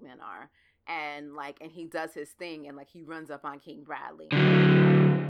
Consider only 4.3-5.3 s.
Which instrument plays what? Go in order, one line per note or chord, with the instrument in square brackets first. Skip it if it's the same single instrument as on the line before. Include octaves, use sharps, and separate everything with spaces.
[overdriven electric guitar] D3 F#3